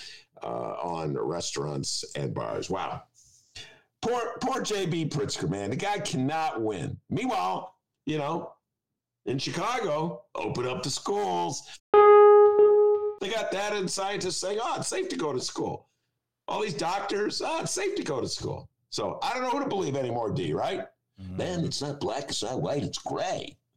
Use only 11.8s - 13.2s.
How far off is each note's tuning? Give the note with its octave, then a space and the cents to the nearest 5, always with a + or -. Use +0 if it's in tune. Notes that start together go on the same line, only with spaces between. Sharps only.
G#4 +0
G#4 +10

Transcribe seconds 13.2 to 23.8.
They got that and scientists saying, oh, it's safe to go to school. All these doctors, oh, it's safe to go to school. So I don't know who to believe anymore, D, right? Mm-hmm. Man, it's not black, it's not white, it's gray.